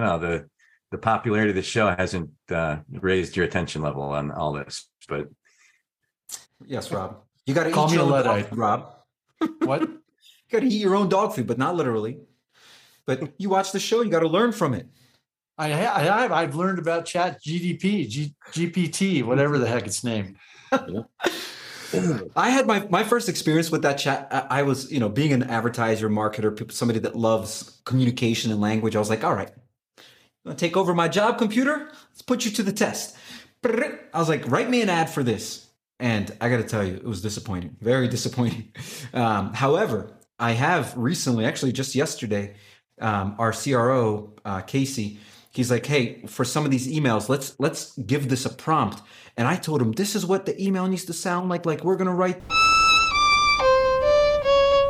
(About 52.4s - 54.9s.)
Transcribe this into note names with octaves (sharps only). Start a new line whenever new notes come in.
E6
D6
C5
D5
C#5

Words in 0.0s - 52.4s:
know the the popularity of the show hasn't uh, raised your attention level on all this, but yes, Rob, you got to call me a Luddite, Rob. what? you got to eat your own dog food, but not literally. But you watch the show, you got to learn from it. I have. I've learned about Chat GDP, G, GPT, whatever the heck it's named. I had my, my first experience with that chat. I, I, was, you know, being an advertiser, marketer, somebody that loves communication and language. I was like, all right, you want to take over my job, computer? Let's put you to the test. I was like, write me an ad for this. And I got to tell you, it was disappointing, very disappointing. Um, however, I have recently, actually just yesterday, um, our CRO uh, Casey, he's like, "Hey, for some of these emails, let's let's give this a prompt." And I told him, "This is what the email needs to sound like. Like we're gonna write